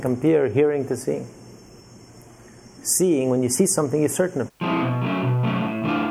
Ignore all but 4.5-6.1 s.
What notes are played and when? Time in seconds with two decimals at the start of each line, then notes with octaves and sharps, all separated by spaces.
4.61 F3 G#3 C4 E4
4.81 B2
5.01 F#3 A3 C#4
5.22 B2
5.43 F#3 A3 C#4
5.63 A2
5.84 E3 A3 D4 F4